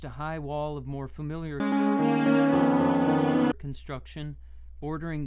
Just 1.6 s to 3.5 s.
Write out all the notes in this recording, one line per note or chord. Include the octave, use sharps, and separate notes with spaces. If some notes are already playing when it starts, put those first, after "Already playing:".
Already playing: G#3 C#4
C#4
D#3 A#3
C#4
F2 B3
F2
D#3
D#3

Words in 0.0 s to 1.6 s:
a high wall of more familiar